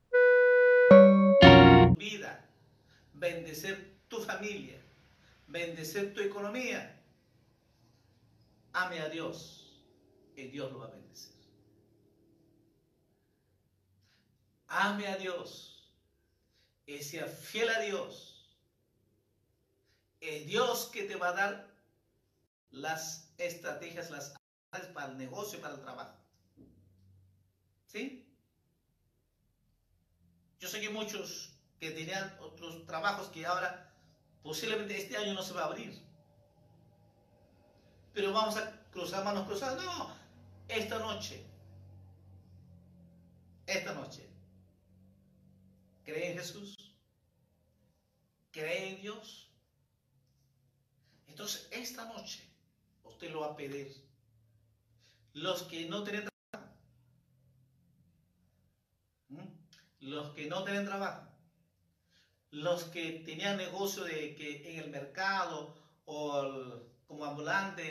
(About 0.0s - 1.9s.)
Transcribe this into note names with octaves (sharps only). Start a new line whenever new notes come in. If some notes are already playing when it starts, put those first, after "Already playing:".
B4
G3 C#5
B1 F2 C#4 F4 F#4 A#4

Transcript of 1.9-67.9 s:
vida, bendecer tu familia, bendecir tu economía. Ame a Dios y Dios lo va a bendecir. Ame a Dios y sea fiel a Dios. Es Dios que te va a dar las estrategias, las para el negocio, para el trabajo. ¿Sí? Yo sé que muchos que tenían otros trabajos que ahora posiblemente este año no se va a abrir. Pero vamos a cruzar manos cruzadas. No, esta noche. Esta noche. ¿Cree en Jesús? ¿Cree en Dios? Entonces, esta noche usted lo va a pedir. Los que no tienen trabajo. Los que no tienen trabajo los que tenían negocio de que en el mercado o como ambulante